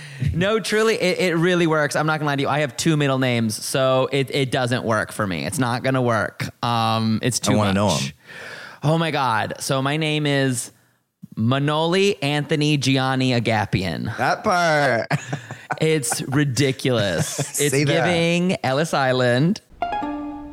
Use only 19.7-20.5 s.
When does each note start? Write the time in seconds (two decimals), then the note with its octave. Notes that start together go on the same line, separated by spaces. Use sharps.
19.82 F5
19.92 G#5
20.02 D4